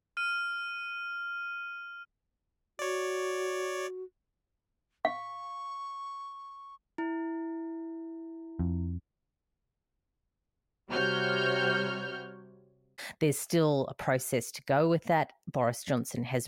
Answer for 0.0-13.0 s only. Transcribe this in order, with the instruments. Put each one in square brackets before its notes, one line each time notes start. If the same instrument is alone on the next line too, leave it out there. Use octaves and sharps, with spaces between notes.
[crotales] F6 D#7
[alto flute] F#4 [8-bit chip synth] C#5 D5
[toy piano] F5 [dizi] C#6
[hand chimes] E4
[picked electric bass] F2
[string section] C3 G3 F#4 C#5 F6 G6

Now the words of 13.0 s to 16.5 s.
There's still a process to go with that. Boris Johnson has